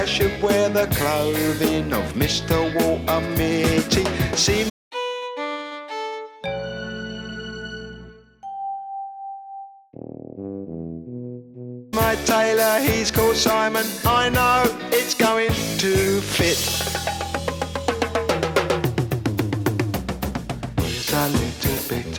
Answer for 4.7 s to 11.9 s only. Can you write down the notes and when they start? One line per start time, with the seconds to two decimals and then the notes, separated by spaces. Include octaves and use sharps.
4.92 B4
5.37 D4
5.89 A4
6.44 B1 F3 A3 C#5 G5 F#6
8.43 G5
9.93 D#1
10.37 G2
10.67 E2
11.07 B2
11.55 B2